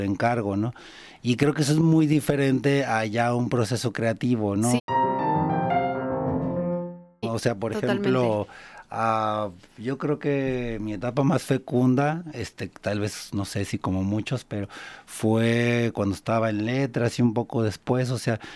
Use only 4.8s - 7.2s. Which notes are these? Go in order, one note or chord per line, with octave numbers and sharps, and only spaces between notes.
C3 A#5
G3
D#3 A5
F2
C3 G5
C3
F5
G3
C3
D#2
F1
F3
F3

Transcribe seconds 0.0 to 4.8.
encargo, ¿no? Y creo que eso es muy diferente a ya un proceso creativo, ¿no?